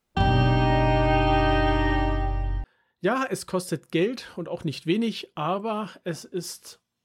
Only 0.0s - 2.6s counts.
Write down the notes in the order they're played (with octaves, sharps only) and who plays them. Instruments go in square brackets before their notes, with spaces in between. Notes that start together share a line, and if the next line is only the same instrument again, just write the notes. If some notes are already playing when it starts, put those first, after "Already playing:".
[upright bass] F#1 B2 [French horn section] D4 D#4 [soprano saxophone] G4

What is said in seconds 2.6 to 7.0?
Ja, es kostet Geld und auch nicht wenig, aber es ist,